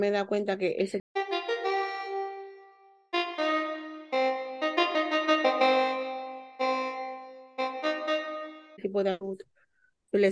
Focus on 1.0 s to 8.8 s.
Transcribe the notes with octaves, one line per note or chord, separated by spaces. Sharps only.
G4
F4
A#4
G4
F4
D#4
C4
D#4
F4
D#4
D#4
D#4
C4
C4
C4
C4
D#4
D#4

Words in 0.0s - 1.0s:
me he dado cuenta que ese